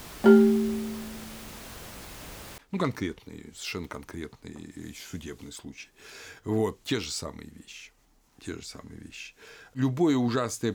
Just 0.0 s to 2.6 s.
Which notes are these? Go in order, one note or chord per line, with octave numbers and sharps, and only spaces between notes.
A3 G4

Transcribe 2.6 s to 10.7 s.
ну, конкретный, совершенно конкретный судебный случай. Вот, те же самые вещи. Те же самые вещи. Любое ужасное